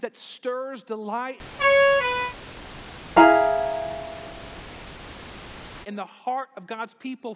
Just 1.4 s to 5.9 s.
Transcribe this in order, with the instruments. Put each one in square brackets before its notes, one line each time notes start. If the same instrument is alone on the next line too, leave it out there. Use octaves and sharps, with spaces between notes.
[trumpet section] C#5
B4
[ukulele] E4 G#4 F5 A#5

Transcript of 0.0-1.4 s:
that stirs delight